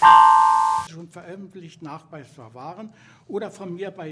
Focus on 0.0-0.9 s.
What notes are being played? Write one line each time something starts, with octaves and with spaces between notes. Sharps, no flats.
A5 A#5 C6 D6 G6